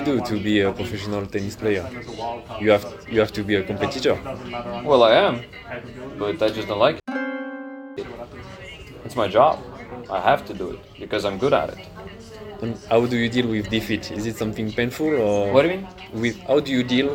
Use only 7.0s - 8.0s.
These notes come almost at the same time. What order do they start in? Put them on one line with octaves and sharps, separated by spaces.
C4 C#4 C5